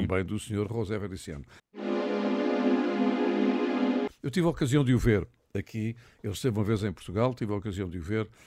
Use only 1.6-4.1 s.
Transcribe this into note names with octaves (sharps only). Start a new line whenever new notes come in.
G#3 B3 C4 D4 F4 G#4